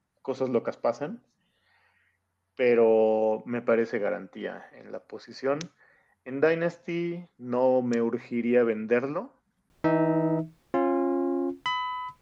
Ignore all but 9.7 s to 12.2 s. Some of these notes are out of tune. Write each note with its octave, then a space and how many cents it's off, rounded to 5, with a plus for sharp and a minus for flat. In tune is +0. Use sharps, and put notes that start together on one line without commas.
E3 -30 D#4 +0 E5 -20
C#4 -30 F4 +0
B5 +20 D#6 +45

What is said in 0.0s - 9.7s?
cosas locas pasan pero me parece garantía en la posición. En Dynasty no me urgiría venderlo,